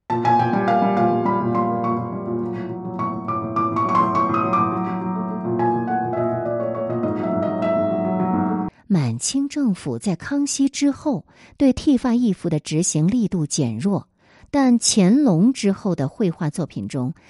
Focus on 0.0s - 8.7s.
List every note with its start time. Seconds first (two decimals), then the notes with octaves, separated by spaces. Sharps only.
0.10 A#2 A5
0.24 A#2 G#5
0.39 A#2 G5
0.53 G3 G5
0.68 A#3 F5
0.82 G3
0.96 A#2 F5
1.11 G3
1.25 G3 B5
1.40 A#2
1.55 G3 C6
1.69 A#3
1.84 A#2 C#6
1.97 A#2
2.12 G3
2.27 A#2
2.42 F#3
2.55 A2
2.70 F#3
2.84 F#3
2.99 A2 C#6
3.13 A2
3.28 A2 D6
3.42 A2
3.56 A2 D6
3.72 A2 C#6
3.85 F#3 C#6
3.95 A2 C6
4.14 A2 C#6
4.29 A2 D#6
4.44 F#3
4.53 D6
4.58 A2
4.72 F#3
4.87 F#3
5.01 F#3
5.15 A3
5.30 A3
5.45 A#2
5.59 A#2 G#5
5.74 A#2
5.87 A3 F#5
6.03 A#2
6.13 E5
6.17 A#2 D#5
6.32 A#2
6.45 A#2 D5
6.60 A3 C#5
6.75 A3 C#5
6.89 A#2 D#5
7.03 G#2 D#5
7.18 F#3
7.23 E5
7.32 G#2
7.42 F#3 D#5
7.61 G#2 E5
7.76 G#2
7.91 F#3
8.05 F#3
8.20 F#3
8.33 G#2
8.48 A3